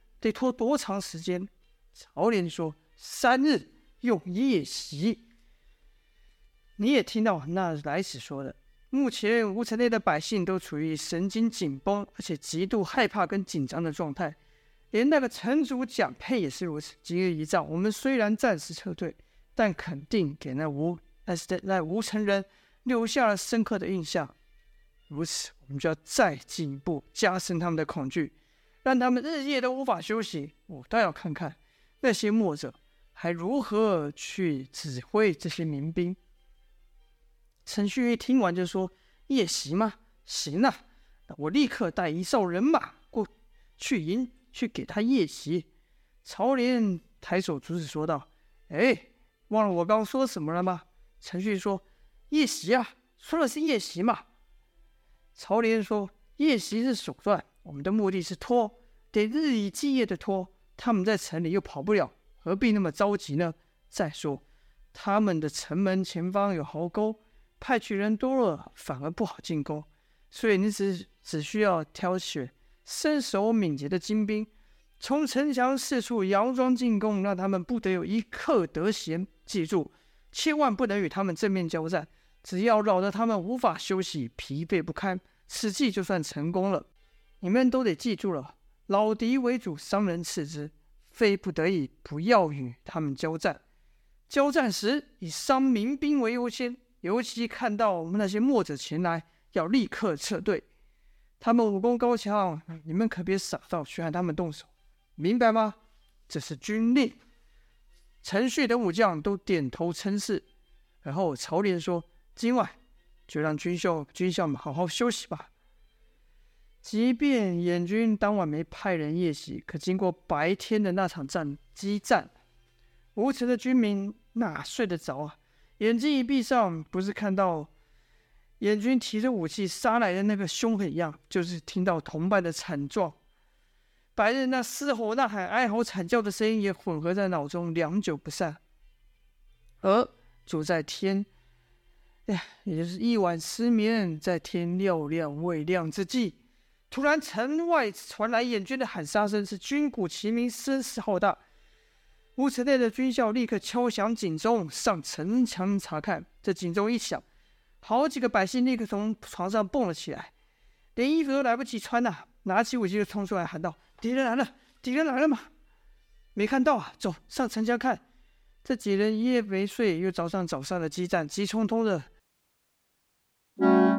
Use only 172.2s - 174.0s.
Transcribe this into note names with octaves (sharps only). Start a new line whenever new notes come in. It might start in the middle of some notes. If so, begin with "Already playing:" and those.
G3 A3 C#4 F#4